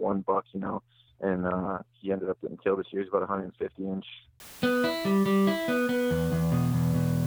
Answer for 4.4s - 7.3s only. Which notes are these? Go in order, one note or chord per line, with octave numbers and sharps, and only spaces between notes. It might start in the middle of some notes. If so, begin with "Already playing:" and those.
B3
E4
G3
G3
E4
B3
B3
E2
E2
B2
E2
B2